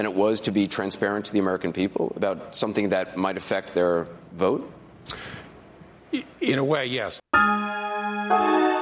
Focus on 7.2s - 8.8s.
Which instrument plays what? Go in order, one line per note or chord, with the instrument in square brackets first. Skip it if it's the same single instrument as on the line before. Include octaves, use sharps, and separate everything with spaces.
[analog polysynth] G#3 G#5 [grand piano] D#6 F6 A6
[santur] A3 G#4 F#5 [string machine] D#4 F#4 A5